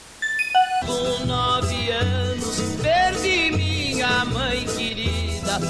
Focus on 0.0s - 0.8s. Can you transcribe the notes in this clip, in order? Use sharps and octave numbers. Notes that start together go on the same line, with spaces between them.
A6
D#7
F#5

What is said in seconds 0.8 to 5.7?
com nove anos, perdi minha mãe querida.